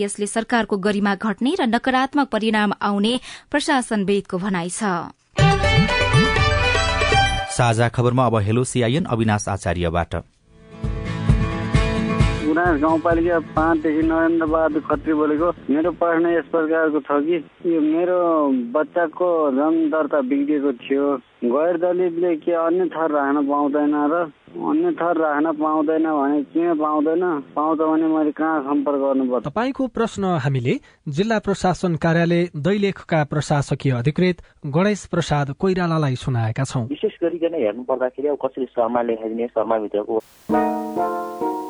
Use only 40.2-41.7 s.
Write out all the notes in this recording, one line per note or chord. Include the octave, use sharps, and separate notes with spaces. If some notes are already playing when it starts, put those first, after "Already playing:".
A3 D#4 A#4 D#5 F#5
F4 A4 C5 F5
D#4 F#4 A#4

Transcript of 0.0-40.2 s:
यसले सरकारको गरिमा घट्ने र नकारात्मक परिणाम आउने प्रशासनवेदको भनाइ छ। साझा खबरमा अब हेलो सिआइएन अविनाश आचार्यबाट। गुनास गाउँपालिका पाँचदेखि नरेन्द्र बहादुर खत्री बोलेको मेरो प्रश्न यस प्रकारको छ कि यो मेरो बच्चाको जन्म दर्ता बिग्रिएको थियो। गैर दलितले के अन्य थर राख्न पाउँदैन र अन्य थर राख्न पाउँदैन भने किन पाउँदैन? पाउँछ भने मैले कहाँ सम्पर्क गर्नुपर्छ? तपाईँको प्रश्न हामीले जिल्ला प्रशासन कार्यालय दैलेखका प्रशासकीय अधिकृत गणेश प्रसाद कोइरालालाई सुनाएका छौं। विशेष गरिकन हेर्नु पर्दाखेरि अब कसरी शर्मा लेखाइदिने शर्माभित्रको